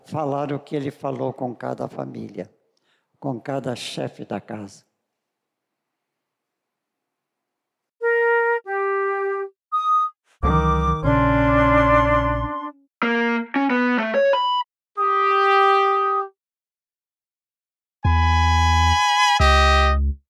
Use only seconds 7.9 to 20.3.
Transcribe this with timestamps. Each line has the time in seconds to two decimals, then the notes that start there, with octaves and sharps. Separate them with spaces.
8.01 A#4
8.65 G4
9.72 D#6
10.43 C#2 D#3 E3 F#3 D6
11.03 A#1 A#2 C#3 C#4 D4 C6
13.03 A#3
13.56 C#4
13.70 B3
13.98 A3
14.14 C#5
14.33 B5
14.97 G4 D#6
18.05 E2 G#5 B5
19.40 C#2 G4 D#5